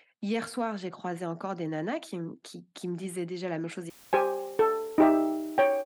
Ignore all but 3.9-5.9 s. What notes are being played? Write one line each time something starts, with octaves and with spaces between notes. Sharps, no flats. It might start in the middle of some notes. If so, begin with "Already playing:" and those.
G4 C5 G#5
A4
D#4 G4 E5
C#5 G5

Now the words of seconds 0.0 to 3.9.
Hier soir, j'ai croisé encore des nanas qui, me disaient déjà la même chose il